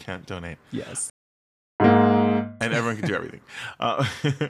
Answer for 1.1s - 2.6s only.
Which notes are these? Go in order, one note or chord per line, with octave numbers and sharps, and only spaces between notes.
G#2 G#3 A#3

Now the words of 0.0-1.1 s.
can't donate. Yes.